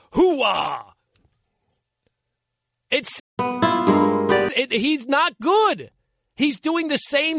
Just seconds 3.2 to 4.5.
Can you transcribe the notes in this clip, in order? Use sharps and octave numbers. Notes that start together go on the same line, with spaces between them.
B3
E4 F4
G2 G#3 A#3
B3 G4 D5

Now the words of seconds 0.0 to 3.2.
hooah. It's